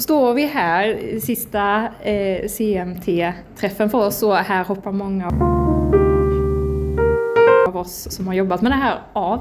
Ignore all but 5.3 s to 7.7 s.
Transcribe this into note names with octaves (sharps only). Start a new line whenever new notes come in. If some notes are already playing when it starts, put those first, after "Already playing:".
Already playing: D2 C3 G3
F4
D#4
G4
A#4
A#4
C5